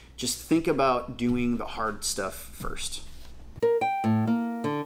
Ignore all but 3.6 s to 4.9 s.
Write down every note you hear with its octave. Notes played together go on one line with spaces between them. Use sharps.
A#4
G5
A2
A#3
D3